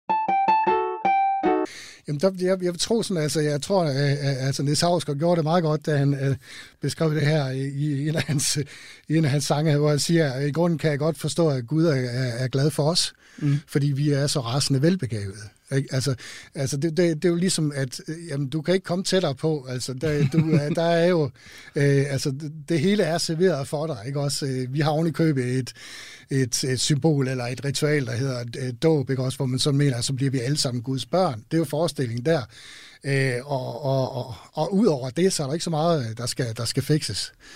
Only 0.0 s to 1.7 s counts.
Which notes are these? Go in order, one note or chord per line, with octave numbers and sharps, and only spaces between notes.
A5
G5
A5
F#4 A4 A5
G5
D#4 F#4 A4 F#5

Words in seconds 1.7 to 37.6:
Jamen, der, jeg, jeg vil tro sådan, altså, jeg tror, at, at altså, Niels Hausgaard gjorde det meget godt, da han øh, beskrev det her i, i, en af hans, i en af hans sange, hvor han siger, at i grunden kan jeg godt forstå, at Gud er, er, er glad for os, mm. fordi vi er så rasende velbegavede. Ikke? Altså, altså det, det, det er jo ligesom, at øh, jamen, du kan ikke komme tættere på. Altså, der, du, er- der er jo, øh, altså, det, hele er serveret for dig. Ikke? Også, øh, vi har oven i købet et, et, et symbol eller et ritual, der hedder øh, dåb, ikke? Også, hvor man så mener, at så bliver vi alle sammen Guds børn. Det er jo forestillingen der. Øh, og, og, og, og ud over det, så er der ikke så meget, øh, der skal, der skal fikses.